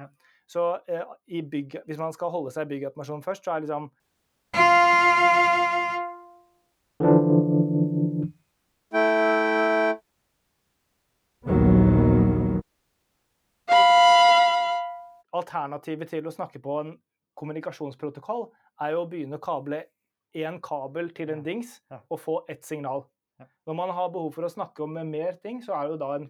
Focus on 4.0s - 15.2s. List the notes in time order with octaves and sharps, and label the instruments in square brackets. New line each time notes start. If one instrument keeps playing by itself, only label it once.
[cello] F4 F5
[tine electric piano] D3 E3 F3 D4
[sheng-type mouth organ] A3 E4 G5
[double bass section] A#1 D#2 D#3 F#3 B3
[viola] F5 B5